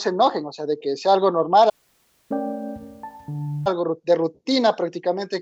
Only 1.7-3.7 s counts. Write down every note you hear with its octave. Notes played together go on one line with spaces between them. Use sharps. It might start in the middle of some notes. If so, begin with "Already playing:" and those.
A3 C#4 A#4 D5 G5
A5
D3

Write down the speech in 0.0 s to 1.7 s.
se enojen, o sea, de que sea algo normal,